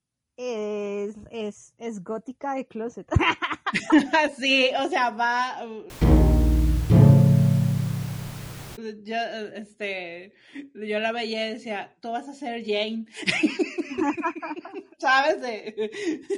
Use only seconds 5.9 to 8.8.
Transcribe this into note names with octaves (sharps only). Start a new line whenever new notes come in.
A#1 D#2 D#3
A2 C#3 F3 A3